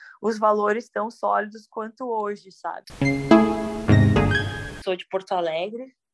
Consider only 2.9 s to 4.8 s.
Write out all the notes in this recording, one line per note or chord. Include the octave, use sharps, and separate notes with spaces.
C#3 C7
A3 E4 G#4
E2 G#2 C3 A#6
G1 A#2 D3 G#4
G6 G#6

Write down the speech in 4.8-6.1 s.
Sou de Porto Alegre,